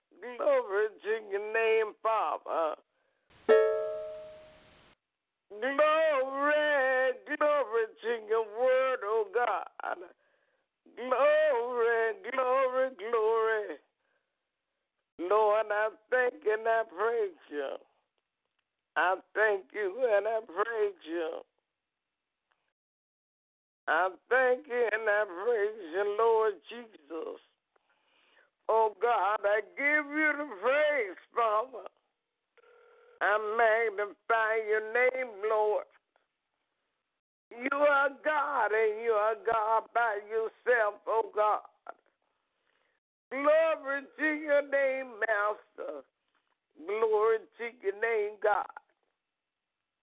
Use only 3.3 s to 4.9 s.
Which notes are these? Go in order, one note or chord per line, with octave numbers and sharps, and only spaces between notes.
A4 C#5 D#5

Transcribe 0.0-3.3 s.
glory to your name, Father.